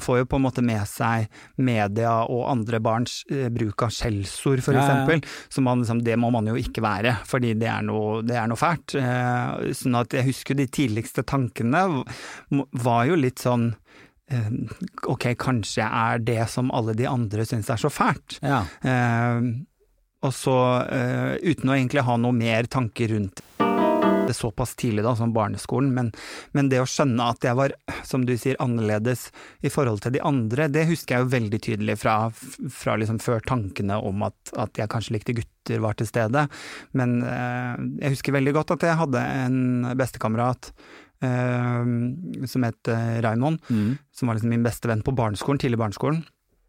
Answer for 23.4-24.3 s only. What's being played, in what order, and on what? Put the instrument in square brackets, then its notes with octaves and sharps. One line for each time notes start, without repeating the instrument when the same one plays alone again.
[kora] G2 A#3 D4
D#4 E4
G2 D4 E4 E5